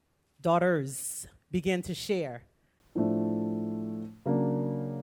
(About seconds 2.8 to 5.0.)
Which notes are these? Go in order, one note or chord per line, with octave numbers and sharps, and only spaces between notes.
A2 F3 A3 D4
C#3 F#3 A#3 D4